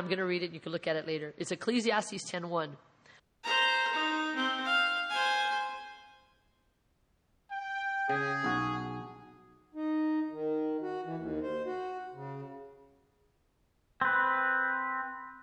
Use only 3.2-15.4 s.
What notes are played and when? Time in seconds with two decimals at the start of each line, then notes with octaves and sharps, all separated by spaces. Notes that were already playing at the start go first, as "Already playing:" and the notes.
3.44 C5 A#5
3.93 D#4
4.36 C4
4.65 F5
5.10 C5 G#5
7.51 G5
8.09 C#3 G#4 G5
8.44 B1 F#4
9.75 D#4
10.31 D#3
10.82 F#4
11.04 E3
11.17 D#2
11.42 C5
11.66 F#4
12.13 C#3
14.01 C4 B4